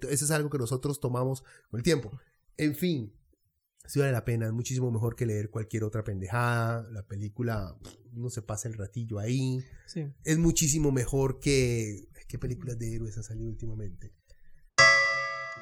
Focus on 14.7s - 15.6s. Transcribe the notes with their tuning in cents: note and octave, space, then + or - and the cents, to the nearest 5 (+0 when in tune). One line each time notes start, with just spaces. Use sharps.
C#5 +0 E5 +0 D6 +30